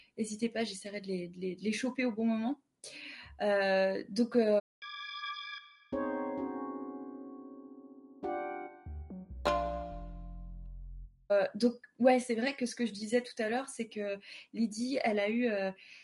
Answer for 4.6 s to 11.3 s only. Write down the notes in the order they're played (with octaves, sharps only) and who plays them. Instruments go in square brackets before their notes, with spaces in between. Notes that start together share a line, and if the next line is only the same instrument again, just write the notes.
[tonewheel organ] D6 G#6
[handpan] B3 C4 D#4 G#4 C5 C#5
C#4 F#4
D4 F4 G4 F#5
[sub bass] D2
F#3
B1
[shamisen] F3 D4 F4
[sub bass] F1